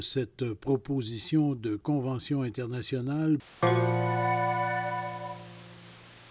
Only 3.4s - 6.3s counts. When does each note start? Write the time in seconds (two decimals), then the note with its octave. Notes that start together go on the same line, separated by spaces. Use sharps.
3.63 A#2 F3 F#4 D5 F#5 B5